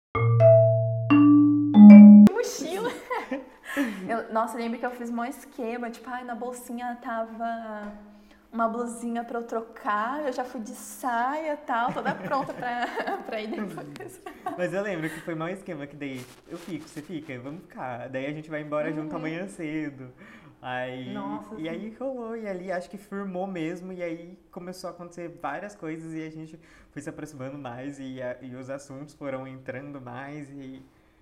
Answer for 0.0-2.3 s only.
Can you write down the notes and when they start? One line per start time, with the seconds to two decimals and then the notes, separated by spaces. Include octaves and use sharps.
0.15 A#2
0.40 E5
1.10 D4
1.74 G#3
1.90 D5